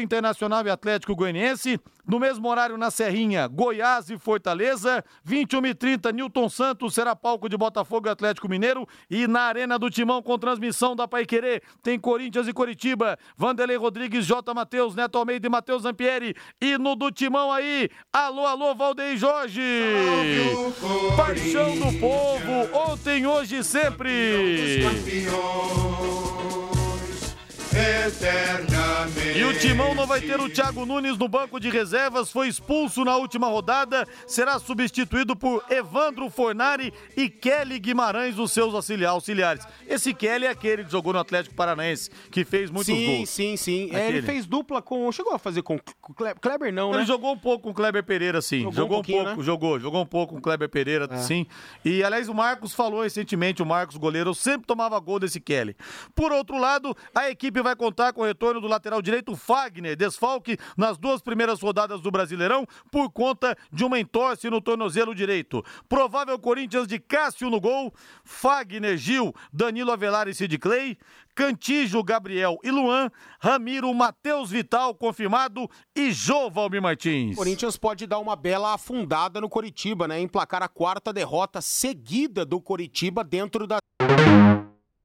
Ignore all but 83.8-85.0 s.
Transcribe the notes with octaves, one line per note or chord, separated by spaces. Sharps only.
C3
C#3
D#3
G#2